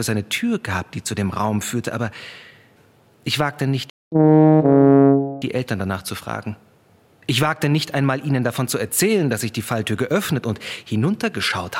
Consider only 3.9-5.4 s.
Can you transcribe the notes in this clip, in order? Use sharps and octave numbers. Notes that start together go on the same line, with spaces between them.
D#3
C#3